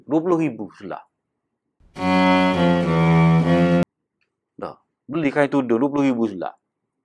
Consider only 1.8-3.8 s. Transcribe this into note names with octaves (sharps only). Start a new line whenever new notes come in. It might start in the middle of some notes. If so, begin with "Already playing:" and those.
F#2 F#3
F2 F3
E2 E3
F2 F3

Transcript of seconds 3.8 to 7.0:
Dah. Beli kain tudung RM20,000 selah.